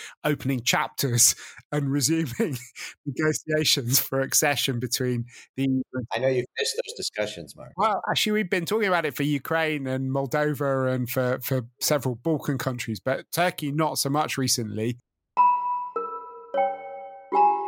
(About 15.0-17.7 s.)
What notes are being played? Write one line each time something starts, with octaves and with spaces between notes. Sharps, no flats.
A#5 B5
A#4
C#5 G5
F4 G4 G#5 A#5